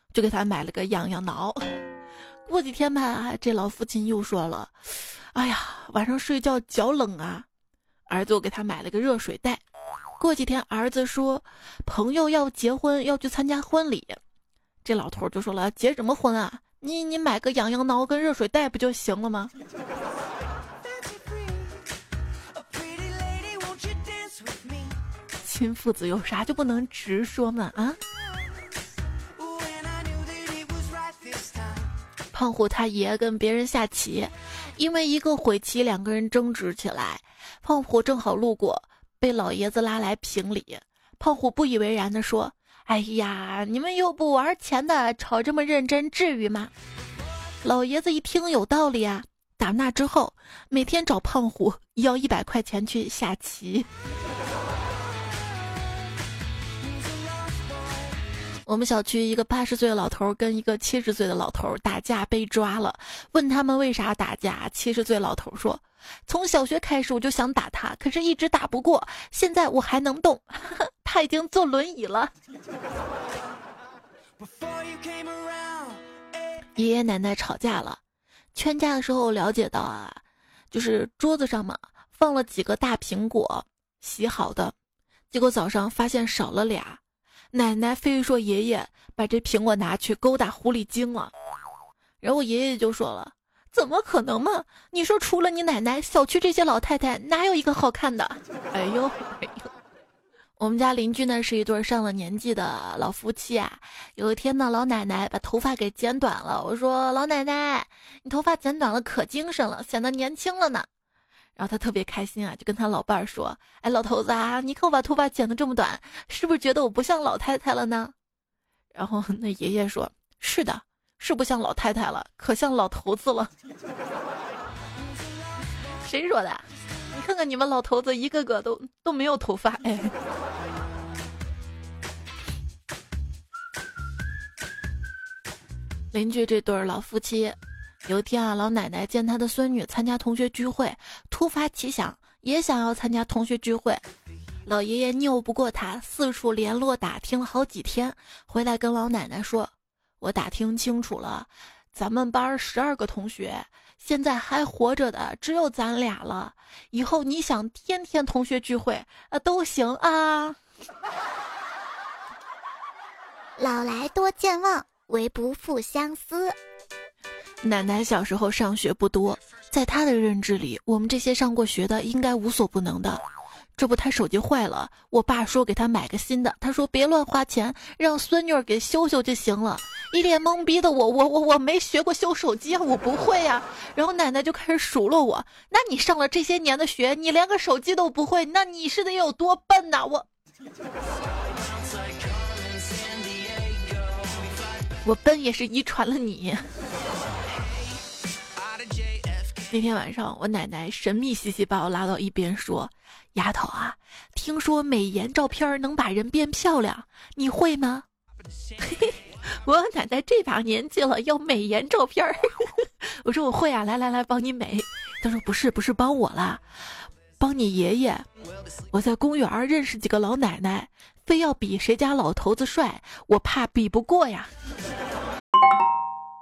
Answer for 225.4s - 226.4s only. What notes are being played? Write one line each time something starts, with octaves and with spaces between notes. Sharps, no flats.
C6
G5
E6
A#5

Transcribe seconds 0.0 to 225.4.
就给他买了个痒痒挠。过几天吧，这老父亲又说了：“哎呀，晚上睡觉脚冷啊。”儿子又给他买了个热水袋。过几天，儿子说朋友要结婚，要去参加婚礼。这老头就说了：“结什么婚啊？你你买个痒痒挠跟热水袋不就行了吗？”亲父子有啥就不能直说吗？啊！胖虎他爷跟别人下棋，因为一个悔棋，两个人争执起来。胖虎正好路过，被老爷子拉来评理。胖虎不以为然的说。哎呀，你们又不玩钱的，吵这么认真，至于吗？老爷子一听有道理啊，打那之后，每天找胖虎要一百块钱去下棋。我们小区一个八十岁的老头跟一个七十岁的老头打架被抓了，问他们为啥打架？七十岁老头说：“从小学开始我就想打他，可是一直打不过，现在我还能动，他已经坐轮椅了。”爷爷奶奶吵架了，劝架的时候了解到啊，就是桌子上嘛放了几个大苹果，洗好的，结果早上发现少了俩。奶奶非说爷爷把这苹果拿去勾搭狐狸精了，然后爷爷就说了：“怎么可能嘛？你说除了你奶奶，小区这些老太太哪有一个好看的？”哎呦哎呦！我们家邻居呢是一对上了年纪的老夫妻啊。有一天呢，老奶奶把头发给剪短了。我说：“老奶奶，你头发剪短了可精神了，显得年轻了呢。”然后他特别开心啊，就跟他老伴儿说：“哎，老头子啊，你看我把头发剪得这么短，是不是觉得我不像老太太了呢？”然后那爷爷说：“是的，是不像老太太了，可像老头子了。”谁说的？你看看你们老头子一个个都都没有头发哎。邻居这对老夫妻。有一天啊，老奶奶见她的孙女参加同学聚会，突发奇想，也想要参加同学聚会。老爷爷拗不过她，四处联络打听了好几天，回来跟老奶奶说：“我打听清楚了，咱们班十二个同学，现在还活着的只有咱俩了。以后你想天天同学聚会啊，都行啊。”老来多健忘，唯不负相思。奶奶小时候上学不多，在她的认知里，我们这些上过学的应该无所不能的。这不，她手机坏了，我爸说给她买个新的，他说别乱花钱，让孙女儿给修修就行了。一脸懵逼的我，我我我没学过修手机啊，我不会呀。然后奶奶就开始数落我，那你上了这些年的学，你连个手机都不会，那你是得有多笨呐？我，我笨也是遗传了你。那天晚上，我奶奶神秘兮兮把我拉到一边说：“丫头啊，听说美颜照片能把人变漂亮，你会吗？”我奶奶这把年纪了，要美颜照片我说我会啊，来来来，帮你美。她说不是，不是帮我啦，帮你爷爷。我在公园认识几个老奶奶，非要比谁家老头子帅，我怕比不过呀。